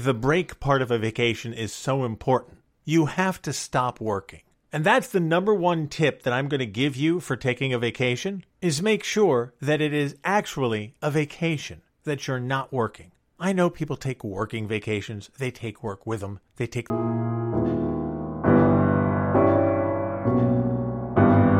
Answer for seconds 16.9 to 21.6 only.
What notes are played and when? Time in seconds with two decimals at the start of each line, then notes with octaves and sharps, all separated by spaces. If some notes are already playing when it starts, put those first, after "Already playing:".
Already playing: A#2 A#3 E4 G#4
17.52 D#2 D#3 G#3 B3 E4
18.44 G1 G2 E3 G3 B3
19.34 G2 E3 G3 C#4 E4
20.25 B1 B2 A#3 C#4 G4
21.16 G#1 G2 E3 G3 B3